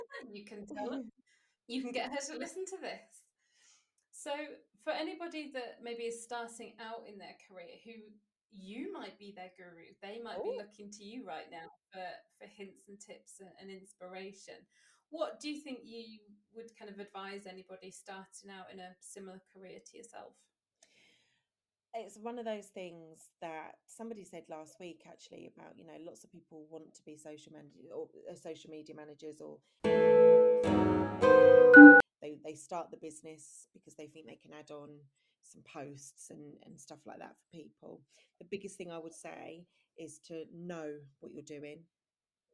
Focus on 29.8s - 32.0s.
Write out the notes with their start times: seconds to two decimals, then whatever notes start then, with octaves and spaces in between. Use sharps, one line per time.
29.84 E3 A3
30.63 E2 G#2 F#3
31.21 D#3 B3 C5
31.74 D4 F#6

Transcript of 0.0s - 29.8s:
you can tell her you can get her to listen to this. So, for anybody that maybe is starting out in their career, who you might be their guru, they might be oh looking to you right now for, for hints and tips and, and inspiration. What do you think you would kind of advise anybody starting out in a similar career to yourself? It's one of those things that somebody said last week actually about you know lots of people want to be social managers or uh, social media managers or